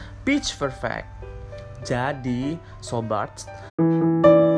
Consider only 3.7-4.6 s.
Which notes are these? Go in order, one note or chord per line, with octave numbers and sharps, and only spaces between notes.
E3
E3
E3 D5